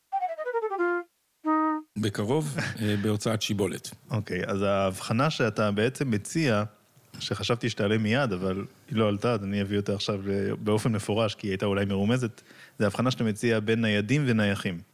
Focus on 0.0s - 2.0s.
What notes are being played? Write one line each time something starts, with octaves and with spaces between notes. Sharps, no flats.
G5
F#5
E5
D#5
B4
A#4
A4
G4
F4
D#4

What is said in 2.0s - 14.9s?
בקרוב, אה, בהוצאת שיבולת. אוקיי, okay, אז ההבחנה שאתה בעצם מציע, שחשבתי שתעלה מיד, אבל היא לא עלתה, אז אני אביא אותה עכשיו באופן מפורש, כי היא הייתה אולי מרומזת, זה ההבחנה שאתה מציע בין ניידים ונייחים.